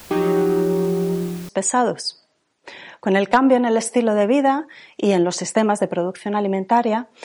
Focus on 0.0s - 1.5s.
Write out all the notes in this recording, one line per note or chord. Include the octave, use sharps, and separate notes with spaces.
F3 F#3 D#4 G4